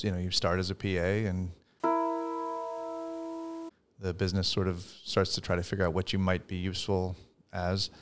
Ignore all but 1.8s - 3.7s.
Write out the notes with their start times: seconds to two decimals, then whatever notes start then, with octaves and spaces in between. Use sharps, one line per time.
1.84 E4 A#4